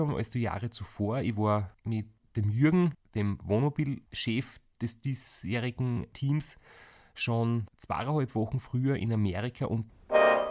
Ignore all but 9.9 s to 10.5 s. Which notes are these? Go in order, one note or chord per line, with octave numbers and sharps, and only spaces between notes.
D2 C3 G3 A#3 D#5